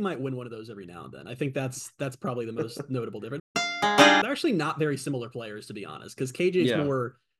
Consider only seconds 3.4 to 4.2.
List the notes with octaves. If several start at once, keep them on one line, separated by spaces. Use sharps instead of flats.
F5
G#3
G3 D4 D#4 F4 G#4 D5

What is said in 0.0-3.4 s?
might win one of those every now and then. I think that's that's probably the most notable difference.